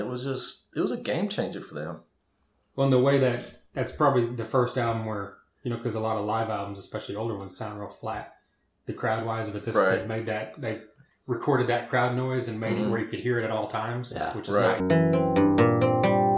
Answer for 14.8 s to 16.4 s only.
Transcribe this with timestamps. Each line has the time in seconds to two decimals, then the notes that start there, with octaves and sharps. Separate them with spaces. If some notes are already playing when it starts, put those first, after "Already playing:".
Already playing: F#2
14.90 E3
15.13 C4
15.36 G2
15.58 A#2
15.81 C4
16.03 G3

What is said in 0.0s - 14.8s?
it was just it was a game changer for them. Well, in the way that that's probably the first album where you know because a lot of live albums, especially older ones, sound real flat, the crowd wise. But this Right. they made that they recorded that crowd noise and made Mhm. it where you could hear it at all times, Yeah. which is Right.